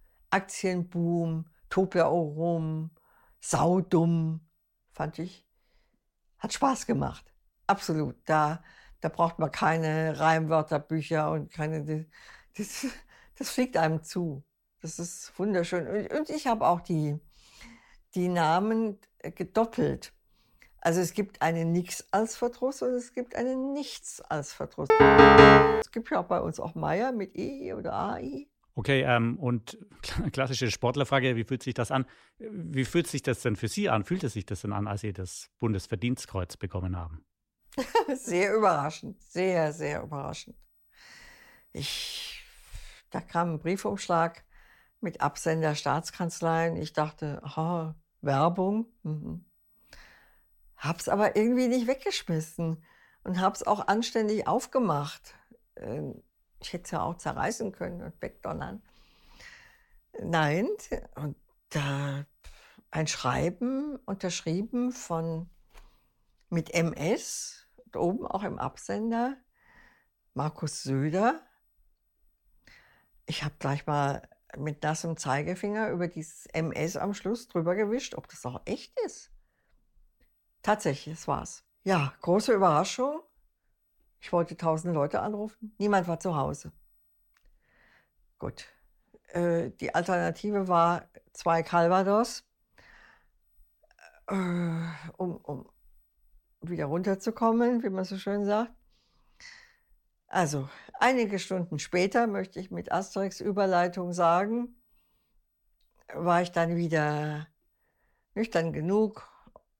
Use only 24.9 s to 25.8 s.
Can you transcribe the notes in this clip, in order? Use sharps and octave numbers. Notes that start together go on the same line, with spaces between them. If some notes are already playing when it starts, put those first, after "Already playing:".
Already playing: A4
C#2
C#2
C#2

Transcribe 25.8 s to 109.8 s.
Es gibt ja auch bei uns auch Meier mit E oder AI. Okay, ähm, und klassische Sportlerfrage, wie fühlt sich das an? Wie fühlt sich das denn für Sie an? Fühlt es sich das denn an, als Sie das Bundesverdienstkreuz bekommen haben? sehr überraschend, sehr, sehr überraschend. Ich, da kam ein Briefumschlag mit Absender Staatskanzleien. Ich dachte, aha, Werbung. Mhm. Hab's aber irgendwie nicht weggeschmissen und hab's auch anständig aufgemacht. Ähm, ich hätte es ja auch zerreißen können und wegdonnern. Nein, und da ein Schreiben unterschrieben von mit MS, oben auch im Absender, Markus Söder. Ich habe gleich mal mit nassem Zeigefinger über dieses MS am Schluss drüber gewischt, ob das auch echt ist. Tatsächlich, es war's. Ja, große Überraschung. Ich wollte tausend Leute anrufen, niemand war zu Hause. Gut. Äh, die Alternative war zwei Calvados, äh, um, um wieder runterzukommen, wie man so schön sagt. Also, einige Stunden später, möchte ich mit Asterix Überleitung sagen, war ich dann wieder nüchtern genug,